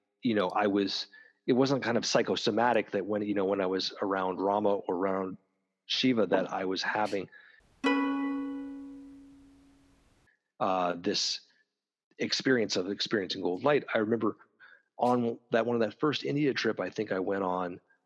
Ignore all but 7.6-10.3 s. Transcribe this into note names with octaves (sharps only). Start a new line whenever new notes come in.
C#4 B4